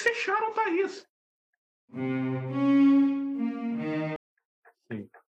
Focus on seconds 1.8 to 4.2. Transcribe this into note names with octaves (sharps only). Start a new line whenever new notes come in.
C3
C#4
A#3
D#3